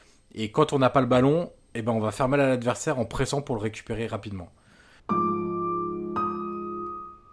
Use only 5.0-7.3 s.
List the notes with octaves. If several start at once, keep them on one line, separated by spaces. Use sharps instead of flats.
G#2 F3 D6
D#6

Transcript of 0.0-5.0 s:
Et quand on n'a pas le ballon, eh ben on va faire mal à l'adversaire en pressant pour le récupérer rapidement.